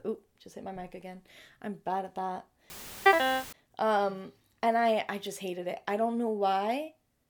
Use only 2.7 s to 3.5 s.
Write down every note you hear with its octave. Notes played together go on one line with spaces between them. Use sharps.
G4
E4
C4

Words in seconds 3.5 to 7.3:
Um, and I I just hated it. I don't know why.